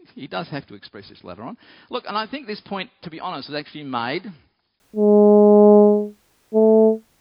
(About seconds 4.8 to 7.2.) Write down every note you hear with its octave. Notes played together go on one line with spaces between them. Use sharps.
G#3
A3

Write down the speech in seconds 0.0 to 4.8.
He does have to express this later on. Look, and I think this point, to be honest, is actually made